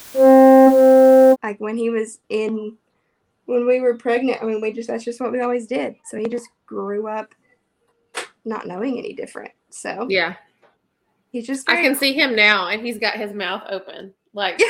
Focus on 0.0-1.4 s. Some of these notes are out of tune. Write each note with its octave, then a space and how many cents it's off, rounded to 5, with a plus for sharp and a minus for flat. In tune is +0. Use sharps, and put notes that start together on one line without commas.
C4 +20
C4 +5